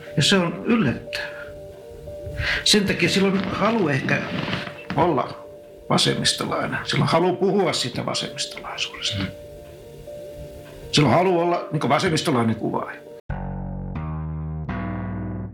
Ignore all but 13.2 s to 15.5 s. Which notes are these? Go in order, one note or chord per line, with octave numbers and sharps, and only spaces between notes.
F#1
D#2
B1 G#2 B2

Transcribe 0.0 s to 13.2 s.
Ja se on yllättävää. Sen takia silloin halu ehkä olla vasemmistolainen. Silloin halu puhua siitä vasemmistolaisuudesta. Mm. Silloin haluaa olla niin vasemmistolainen kuvaaja.